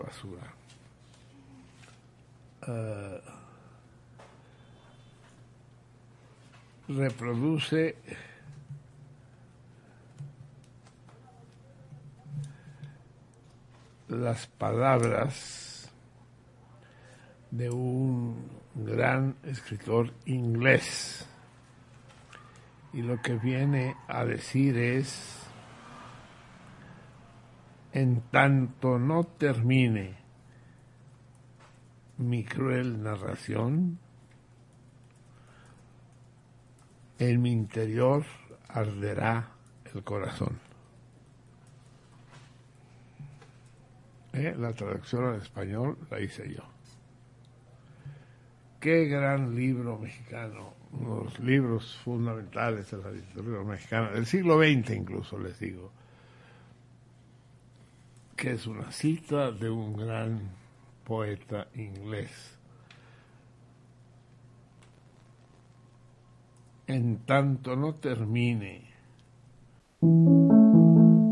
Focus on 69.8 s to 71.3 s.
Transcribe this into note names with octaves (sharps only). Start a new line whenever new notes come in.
E3
C#4
A3
E3
A3